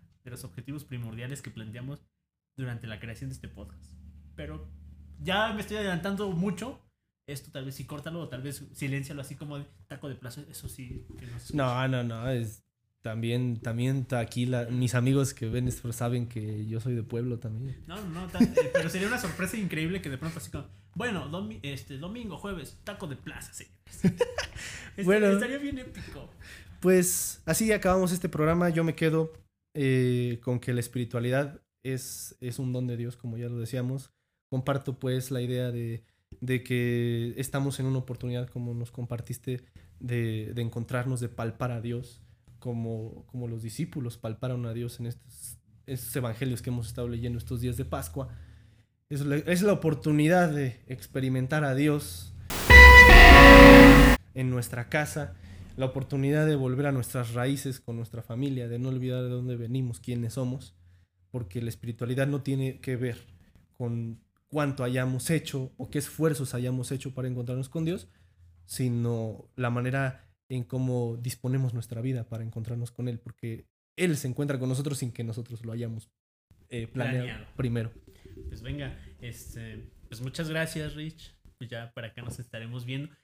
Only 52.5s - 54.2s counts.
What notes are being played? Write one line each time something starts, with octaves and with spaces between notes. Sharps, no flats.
C2 B4
D1 F#4 F5
G1 B3 C#4